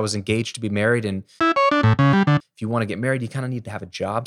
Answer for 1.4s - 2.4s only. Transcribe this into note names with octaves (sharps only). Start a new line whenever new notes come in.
E4
C#5
D4
A2
C#3
G3
D3